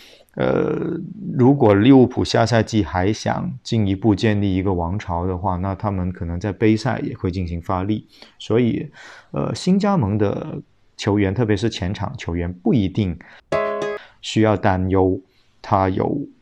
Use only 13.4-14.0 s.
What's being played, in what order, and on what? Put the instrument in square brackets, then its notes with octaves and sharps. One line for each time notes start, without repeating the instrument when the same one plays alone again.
[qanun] G#3 [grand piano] C#5 E5
[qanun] G#4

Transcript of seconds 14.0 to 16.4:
需要担忧他有